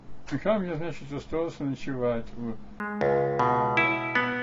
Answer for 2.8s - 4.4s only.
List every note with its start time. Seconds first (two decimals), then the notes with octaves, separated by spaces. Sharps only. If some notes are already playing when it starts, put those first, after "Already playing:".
Already playing: G#3
3.01 C#2
3.39 B2
3.77 E4
4.15 B3